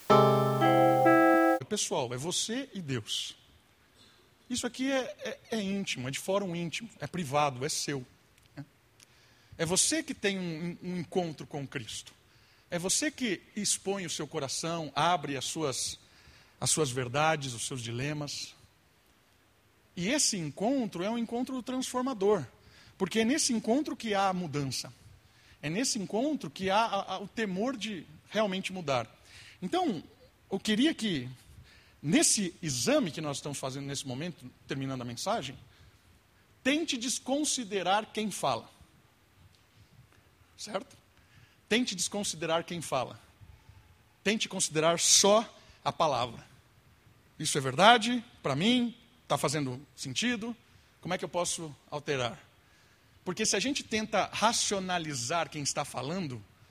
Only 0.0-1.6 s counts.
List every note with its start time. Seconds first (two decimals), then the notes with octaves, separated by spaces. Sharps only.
0.10 C3 G#3 A4 D5
0.61 E4 C5 F#5 G5
1.05 E4